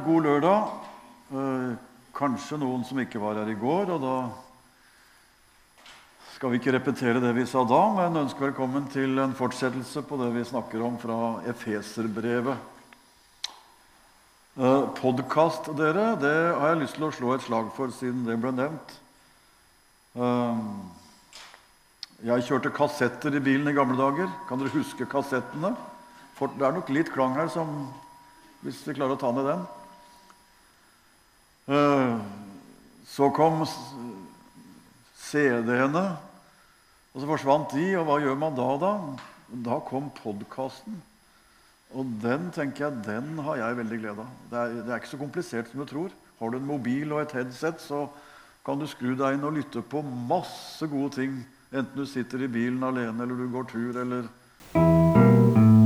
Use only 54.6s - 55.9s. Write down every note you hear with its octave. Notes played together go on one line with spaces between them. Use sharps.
E2 E4
B2 G3 A#3
A2